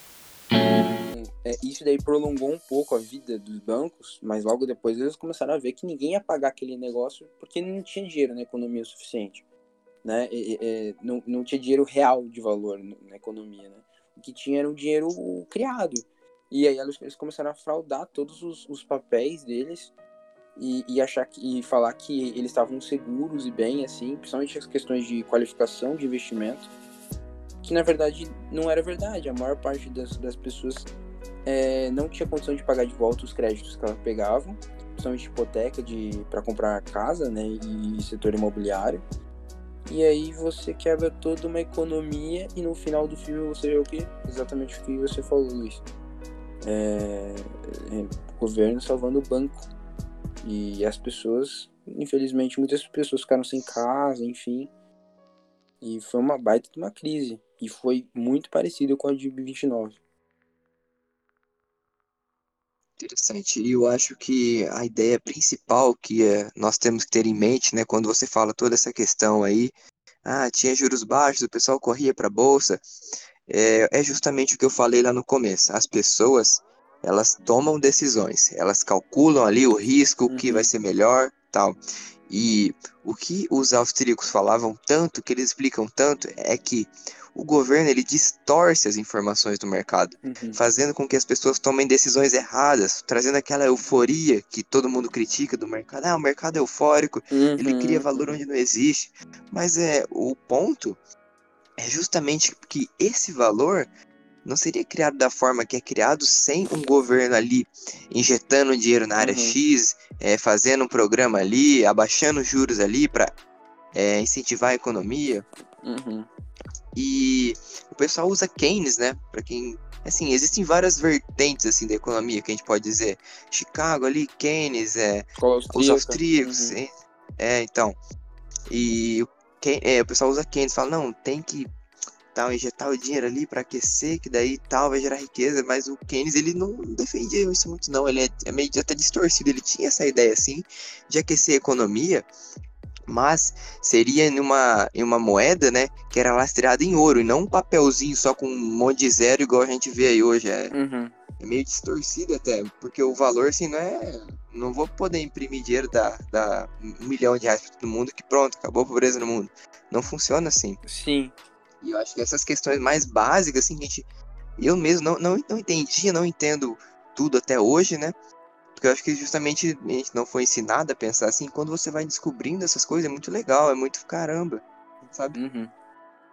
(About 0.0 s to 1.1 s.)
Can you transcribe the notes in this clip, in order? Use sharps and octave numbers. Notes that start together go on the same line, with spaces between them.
A#2 F#3 A3 C#4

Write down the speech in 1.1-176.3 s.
é, isso daí prolongou um pouco a vida dos bancos, mas logo depois eles começaram a ver que ninguém ia pagar aquele negócio porque não tinha dinheiro na economia o suficiente. Né? E, e, não, não tinha dinheiro real de valor na economia. Né? O que tinha era um dinheiro criado. E aí eles começaram a fraudar todos os, os papéis deles e, e, achar que, e falar que eles estavam seguros e bem, assim, principalmente as questões de qualificação de investimento, que na verdade não era verdade. A maior parte das, das pessoas é, não tinha condição de pagar de volta os créditos que elas pegavam, principalmente hipoteca de para comprar casa, né, e setor imobiliário. E aí você quebra toda uma economia e no final do filme você vê o que? Exatamente o que você falou, Luiz é, é, governo salvando o banco. E as pessoas, infelizmente, muitas pessoas ficaram sem casa, enfim. E foi uma baita de uma crise. E foi muito parecido com a de 29. Interessante. E eu acho que a ideia principal que é, nós temos que ter em mente, né, quando você fala toda essa questão aí, ah, tinha juros baixos, o pessoal corria para a bolsa, é, é justamente o que eu falei lá no começo. As pessoas, elas tomam decisões, elas calculam ali o risco, o que vai uhum. ser melhor, tal. E o que os austríacos falavam tanto, que eles explicam tanto, é que o governo ele distorce as informações do mercado, uhum. fazendo com que as pessoas tomem decisões erradas, trazendo aquela euforia que todo mundo critica do mercado. Ah, o mercado é eufórico, uhum. ele cria valor onde não existe. Mas é o ponto é justamente que esse valor não seria criado da forma que é criado sem um governo ali injetando dinheiro na área uhum. X, é, fazendo um programa ali, abaixando os juros ali para é, incentivar a economia. Uhum. E o pessoal usa Keynes, né? Para quem assim existem várias vertentes assim da economia que a gente pode dizer Chicago ali Keynes é os austríacos uhum. é então e quem, é, o pessoal usa Keynes, fala, não, tem que tal, injetar o dinheiro ali para aquecer, que daí tal vai gerar riqueza, mas o Keynes ele não defendia isso muito não, ele é, é meio até distorcido, ele tinha essa ideia assim de aquecer a economia, mas seria em uma, em uma moeda, né, que era lastreada em ouro, e não um papelzinho só com um monte de zero igual a gente vê aí hoje, é, uhum. é meio distorcido até, porque o valor assim não é não vou poder imprimir dinheiro da, da um milhão de reais para todo mundo que pronto, acabou a pobreza no mundo. Não funciona assim. Sim. E eu acho que essas questões mais básicas, assim, que a gente. Eu mesmo não, não, não entendia, não entendo tudo até hoje, né? Porque eu acho que justamente a gente não foi ensinado a pensar assim. Quando você vai descobrindo essas coisas, é muito legal, é muito caramba, sabe? Uhum.